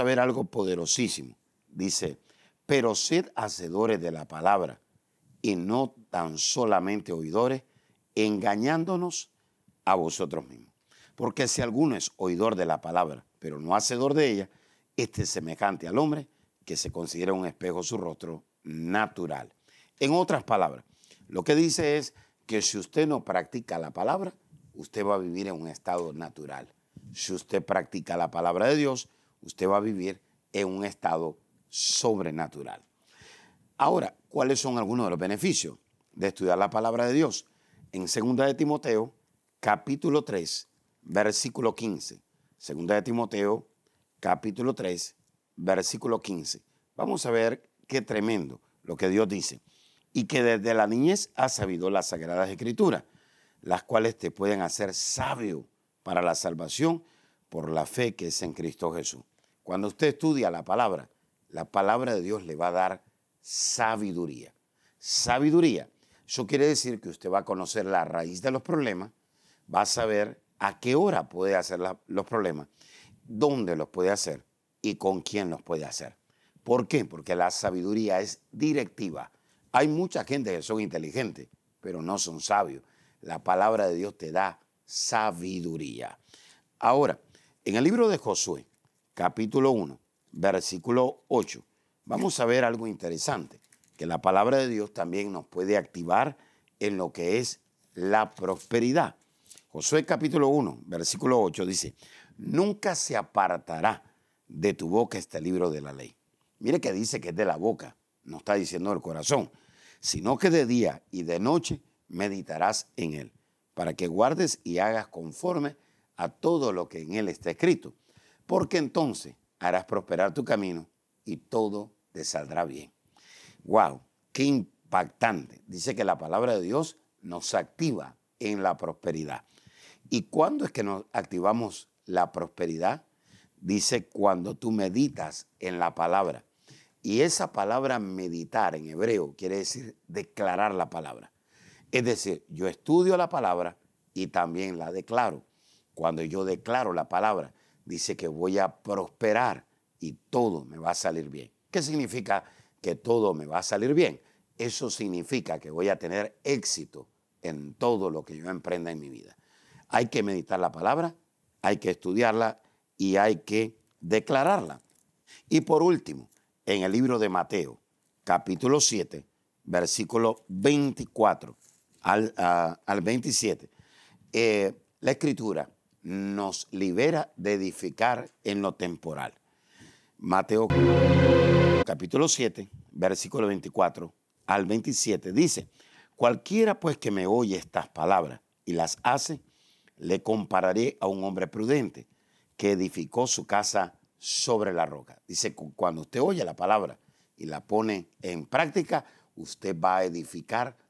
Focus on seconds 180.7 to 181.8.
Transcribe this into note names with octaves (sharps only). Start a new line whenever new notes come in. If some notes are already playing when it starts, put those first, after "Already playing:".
Already playing: F2 C#3 F3 B4
C5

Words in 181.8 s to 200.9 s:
capítulo 7, versículo 24 al 27 dice, cualquiera pues que me oye estas palabras y las hace, le compararé a un hombre prudente que edificó su casa sobre la roca. Dice, cuando usted oye la palabra y la pone en práctica, usted va a edificar